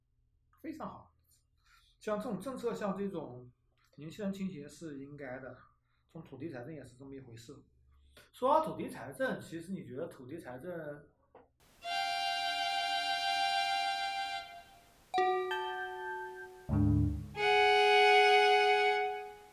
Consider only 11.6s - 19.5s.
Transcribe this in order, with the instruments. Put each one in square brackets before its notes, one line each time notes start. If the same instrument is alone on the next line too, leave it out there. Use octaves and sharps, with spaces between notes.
[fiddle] F5 G5
[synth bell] F#4 F#5
[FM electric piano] A5 G6
D2 G#2 D3
[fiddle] G#4 F#5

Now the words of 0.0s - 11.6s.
非常好。像这种政策，像这种年轻人倾斜是应该的，从土地财政也是这么一回事。说到土地财政，其实你觉得土地财政